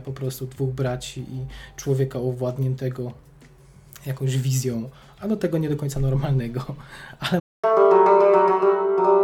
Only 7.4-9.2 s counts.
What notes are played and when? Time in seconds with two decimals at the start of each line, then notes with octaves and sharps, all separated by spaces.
7.64 A3
7.77 G3
7.91 F#3
8.06 G3
8.20 G3
8.33 F#3
8.48 F#3
8.62 G3
8.98 F#3
9.04 G3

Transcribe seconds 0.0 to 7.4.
po prostu dwóch braci i człowieka owładniętego jakąś wizją, a do tego nie do końca normalnego, ale